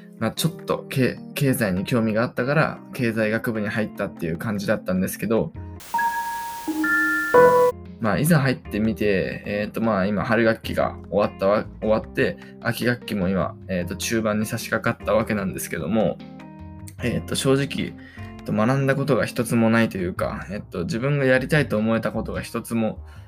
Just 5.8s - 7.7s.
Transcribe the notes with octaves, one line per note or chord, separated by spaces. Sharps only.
A#5 G#6
D#4
F6 A6
B4 C#6